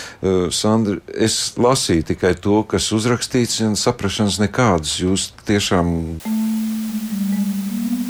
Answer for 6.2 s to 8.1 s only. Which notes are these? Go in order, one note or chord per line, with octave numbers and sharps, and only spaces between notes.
A3
G#3
G3
G#3
G#3
A#3
B3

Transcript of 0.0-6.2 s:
Eh, Sandri, es lasīju tikai to, kas uzrakstīts, un saprašanas nekādas. Jūs tiešām